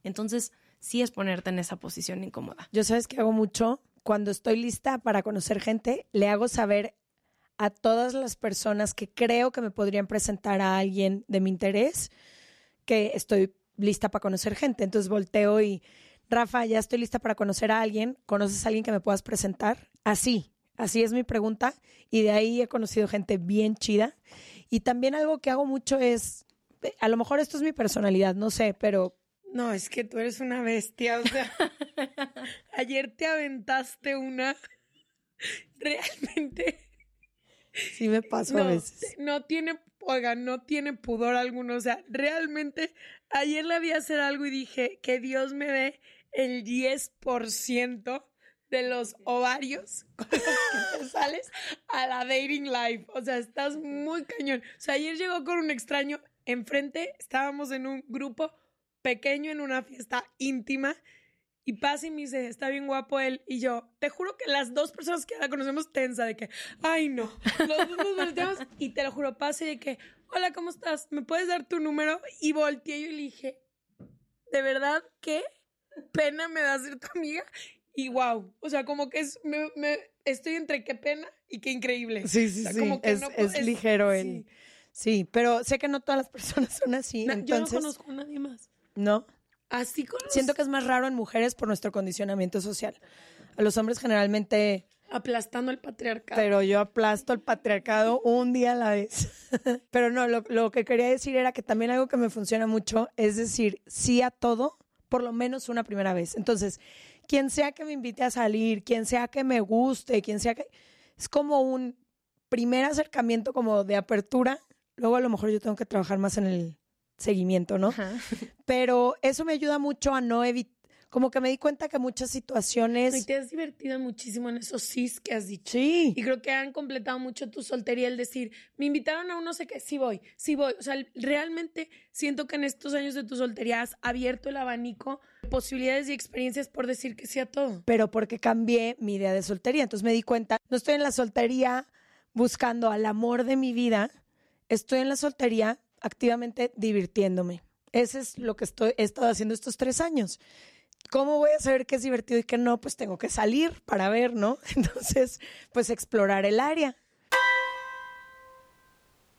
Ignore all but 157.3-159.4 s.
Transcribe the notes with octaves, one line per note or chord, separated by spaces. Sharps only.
C5 B5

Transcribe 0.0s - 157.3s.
Entonces, sí es ponerte en esa posición incómoda. Yo sabes que hago mucho. Cuando estoy lista para conocer gente, le hago saber a todas las personas que creo que me podrían presentar a alguien de mi interés que estoy lista para conocer gente. Entonces volteo y, Rafa, ya estoy lista para conocer a alguien. ¿Conoces a alguien que me puedas presentar? Así, así es mi pregunta. Y de ahí he conocido gente bien chida. Y también algo que hago mucho es, a lo mejor esto es mi personalidad, no sé, pero No, es que tú eres una bestia, o sea, ayer te aventaste una realmente sí me paso a no, veces. no tiene, oiga, no tiene pudor alguno, o sea, realmente ayer le vi hacer algo y dije que Dios me dé el 10% de los ovarios con los que te sales a la dating life, o sea, estás muy cañón. O sea, ayer llegó con un extraño enfrente, estábamos en un grupo pequeño en una fiesta íntima y pasa y me dice, está bien guapo él. Y yo, te juro que las dos personas que la conocemos tensa de que, ay no, los dos nos volteamos y te lo juro, pasa y de que, hola, ¿cómo estás? ¿Me puedes dar tu número? Y volteé y le dije, ¿de verdad qué pena me da ser tu amiga? Y wow, o sea, como que es, me, me- estoy entre qué pena y qué increíble. Sí, sí, O sea, sí. como que es, no es ligero sí. el. Sí, pero sé que no todas las personas son así. Na- yo no entonces, conozco a nadie más. ¿no? Así conozco. Siento que es más raro en mujeres por nuestro condicionamiento social. A los hombres generalmente, Aplastando el patriarcado. pero yo aplasto el patriarcado un día a la vez. pero no, lo, lo que quería decir era que también algo que me funciona mucho es decir sí a todo, por lo menos una primera vez. Entonces, quien sea que me invite a salir, quien sea que me guste, quien sea que... Es como un primer acercamiento como de apertura. Luego a lo mejor yo tengo que trabajar más en el seguimiento, ¿no? Pero eso me ayuda mucho a no evitar, como que me di cuenta que muchas situaciones... Y te has divertido muchísimo en esos sís que has dicho. Sí. Y creo que han completado mucho tu soltería el decir, me invitaron a un no sé qué, sí voy, sí voy. O sea, realmente siento que en estos años de tu soltería has abierto el abanico de posibilidades y experiencias por decir que sí a todo. pero porque cambié mi idea de soltería. Entonces me di cuenta, no estoy en la soltería buscando al amor de mi vida, estoy en la soltería activamente divirtiéndome. Ese es lo que estoy, he estado haciendo estos tres años. ¿Cómo voy a saber qué es divertido y qué no? Pues tengo que salir para ver, ¿no? Entonces, pues explorar el área.